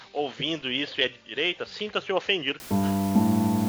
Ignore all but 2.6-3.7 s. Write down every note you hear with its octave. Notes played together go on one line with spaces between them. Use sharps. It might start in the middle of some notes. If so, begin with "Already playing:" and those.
G2
A2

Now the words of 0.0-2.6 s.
ouvindo isso e é de direita, sinta-se ofendido